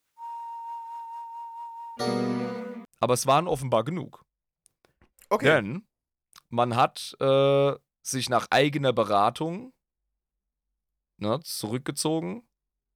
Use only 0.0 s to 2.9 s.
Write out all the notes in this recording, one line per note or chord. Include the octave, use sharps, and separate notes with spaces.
A#5
B2 G3 A#3 B3 G#4 A#4 D5 F#5
B4